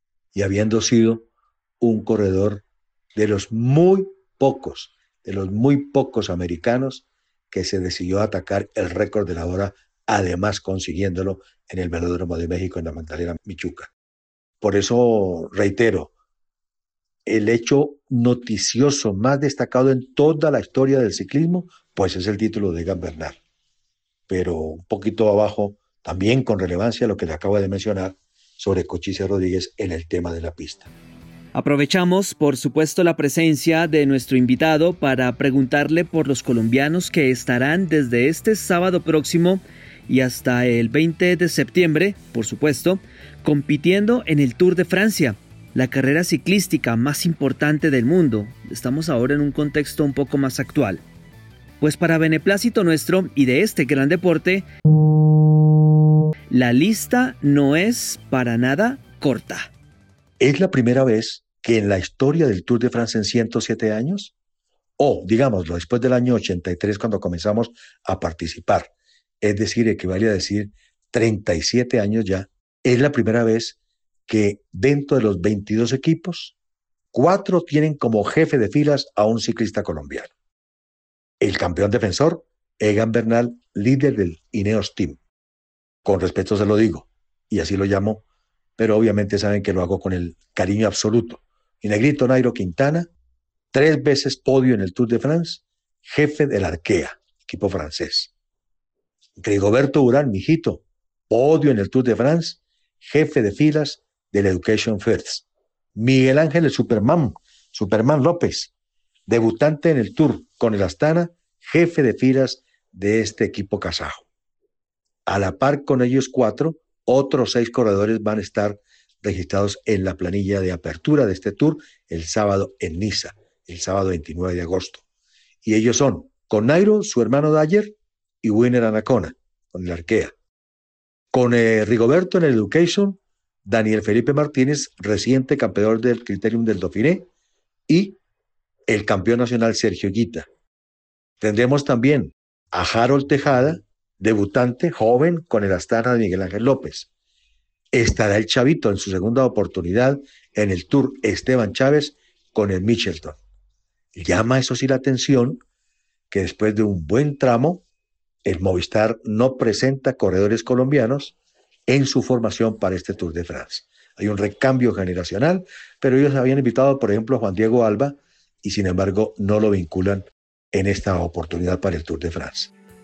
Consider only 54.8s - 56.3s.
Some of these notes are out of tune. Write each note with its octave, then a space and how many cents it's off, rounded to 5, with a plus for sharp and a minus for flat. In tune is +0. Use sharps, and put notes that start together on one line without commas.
D#3 -20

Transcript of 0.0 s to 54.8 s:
y habiendo sido un corredor de los muy pocos, de los muy pocos americanos que se decidió atacar el récord de la hora, además consiguiéndolo en el Velódromo de México en la Magdalena Michuca. Por eso reitero, el hecho noticioso más destacado en toda la historia del ciclismo, pues es el título de Egan Bernal. Pero un poquito abajo, también con relevancia lo que le acabo de mencionar sobre Cochise Rodríguez en el tema de la pista. Aprovechamos, por supuesto, la presencia de nuestro invitado para preguntarle por los colombianos que estarán desde este sábado próximo y hasta el 20 de septiembre, por supuesto, compitiendo en el Tour de Francia, la carrera ciclística más importante del mundo. Estamos ahora en un contexto un poco más actual. Pues para beneplácito nuestro y de este gran deporte,